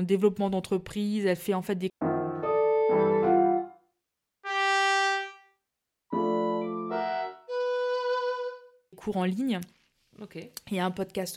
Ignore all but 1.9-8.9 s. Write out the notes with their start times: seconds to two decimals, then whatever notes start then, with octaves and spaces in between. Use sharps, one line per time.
2.01 F#2 D#3 F3
2.43 A4 D5 D#6
2.89 G2 E3 G3
3.23 F4 F#5
4.46 G4
6.12 F3 A3 D4 B5
6.61 D6
6.91 F#4 A#4 E5
7.48 B4